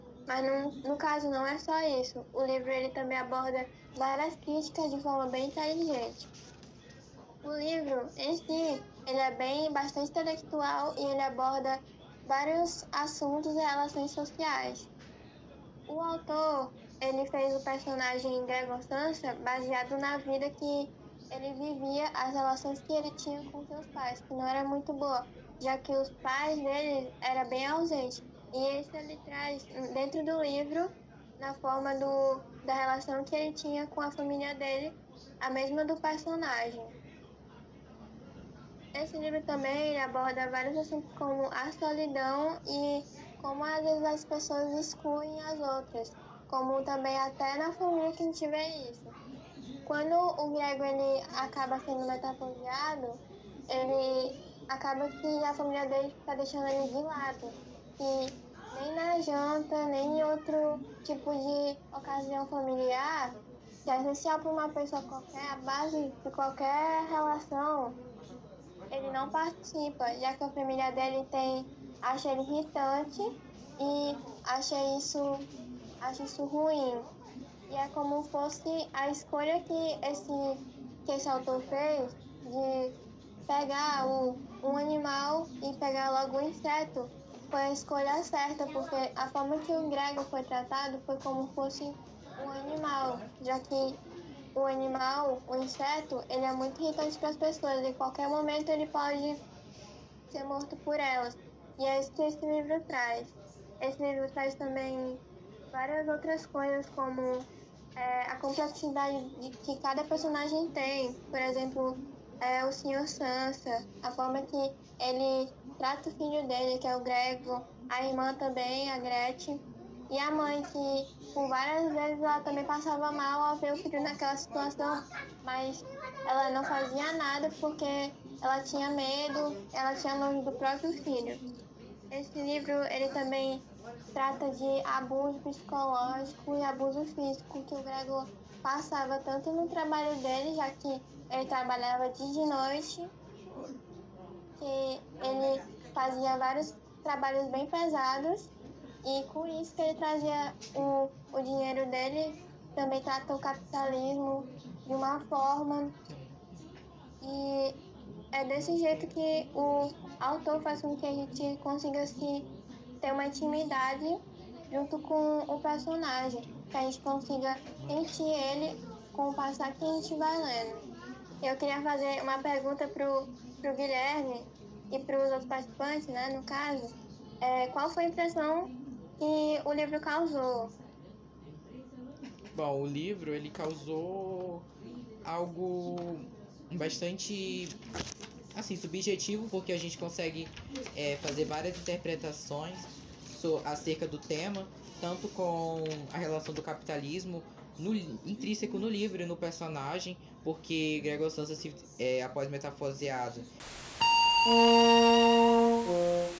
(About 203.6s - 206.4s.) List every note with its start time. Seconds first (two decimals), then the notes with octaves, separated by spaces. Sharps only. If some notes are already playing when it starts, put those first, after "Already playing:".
204.01 A#5
204.47 A#3
205.86 F3